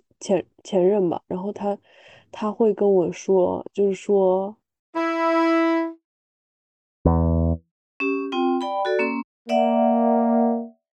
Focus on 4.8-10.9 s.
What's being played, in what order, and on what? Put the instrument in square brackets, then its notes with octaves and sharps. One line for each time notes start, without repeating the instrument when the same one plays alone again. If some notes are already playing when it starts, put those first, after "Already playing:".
[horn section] E4
[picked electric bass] E2
[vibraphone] C#4 G4
C4 F4 G5
D5 G5 B5
F#4 A4 D5
A#3 C#4 C6
[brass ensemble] A#3 [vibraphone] D5 E5 F#5